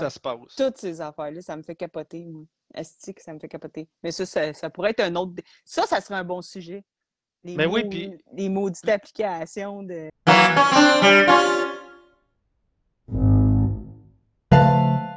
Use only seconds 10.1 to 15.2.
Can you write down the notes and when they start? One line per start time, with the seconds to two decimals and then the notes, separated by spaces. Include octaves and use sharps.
10.27 E3 F#3 A#3
10.56 C#4
10.72 C4 D4
11.02 G3
11.28 C#4 F4
13.11 G#1
14.52 C#3 F3 A3 B4 F5 A5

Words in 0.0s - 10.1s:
ça se passe. toutes ces affaires-là, ça me fait capoter, moi. Esti que ça me fait capoter. Mais ça, ça, ça pourrait être un autre. Ça, ça serait un bon sujet. Les, Mais oui, mau- puis- les maudites applications de.